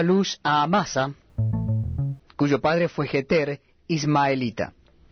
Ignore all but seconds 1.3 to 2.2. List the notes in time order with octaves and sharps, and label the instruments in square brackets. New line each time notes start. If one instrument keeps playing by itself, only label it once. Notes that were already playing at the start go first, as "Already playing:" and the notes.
[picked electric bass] A2
A1 A3
A2
E1
C#3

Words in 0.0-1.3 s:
luz a Amasa,